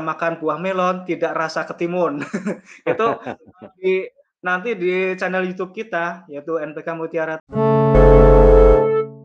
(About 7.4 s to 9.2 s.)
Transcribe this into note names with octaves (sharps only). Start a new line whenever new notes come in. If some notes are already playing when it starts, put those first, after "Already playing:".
C#3 A3
F#1 G#2 A4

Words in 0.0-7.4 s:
makan buah melon tidak rasa ketimun. itu di, nanti di channel YouTube kita yaitu NPK Mutiara